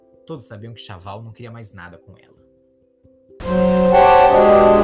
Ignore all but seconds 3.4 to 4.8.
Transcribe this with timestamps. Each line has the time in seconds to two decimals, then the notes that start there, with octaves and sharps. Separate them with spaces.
3.44 F#3 C5
3.93 G4 C5 C#5 F#5 G5 A5
4.29 B2 G#3 D4 G4 G#4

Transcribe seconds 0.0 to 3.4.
Todos sabiam que Chaval não queria mais nada com ela.